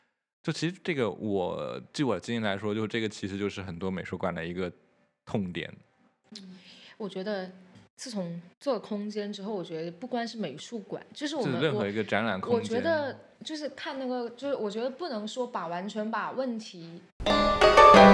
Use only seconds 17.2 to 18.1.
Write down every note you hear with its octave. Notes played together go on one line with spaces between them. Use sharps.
G#3 D4
F#4 G#4 D#5
A4 C#5 D5
G3 G4 G#4 B4 C#5 D#5 E5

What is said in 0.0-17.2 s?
就其实这个我据我经验来说，就这个其实就是很多美术馆的一个痛点。我觉得自从做了空间之后，我觉得不光是美术馆，就是我们任何一个展览空我，觉得就是看那个，就是我觉得不能说把完全把问题